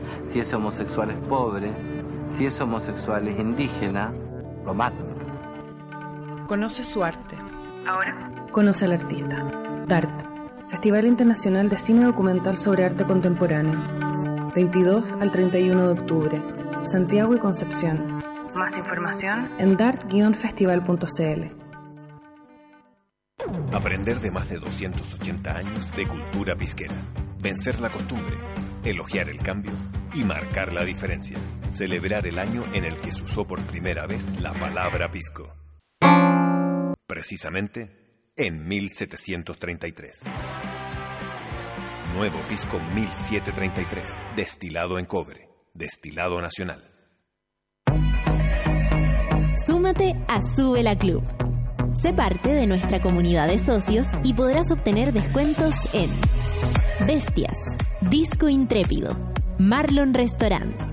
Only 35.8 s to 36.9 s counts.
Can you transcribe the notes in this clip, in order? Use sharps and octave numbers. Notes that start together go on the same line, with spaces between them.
F3 C#4 D4